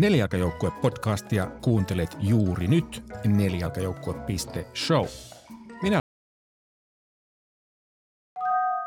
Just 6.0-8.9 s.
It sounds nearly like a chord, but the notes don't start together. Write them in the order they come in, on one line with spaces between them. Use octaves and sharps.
F#5 D#6 G6 F5